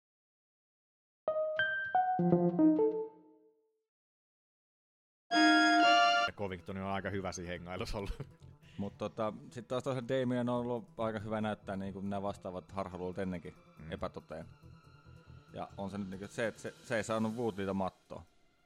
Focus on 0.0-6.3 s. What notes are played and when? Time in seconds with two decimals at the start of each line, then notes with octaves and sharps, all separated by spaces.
1.28 D#5
1.59 G6
1.95 F#5
2.19 F3
2.32 F3
2.59 D#4
2.79 A4
5.32 D#4 F5 G#6
5.82 D5 F6